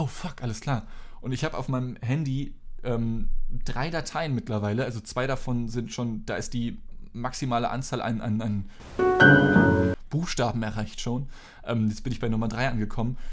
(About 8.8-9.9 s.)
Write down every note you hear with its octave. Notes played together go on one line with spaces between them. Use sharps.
F#4
G1 C#2 C#3 F#6 G6
F#2 A2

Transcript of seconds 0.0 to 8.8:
oh fuck, alles klar. Und ich habe auf meinem Handy ähm, drei Dateien mittlerweile, also zwei davon sind schon, da ist die maximale Anzahl an, an, an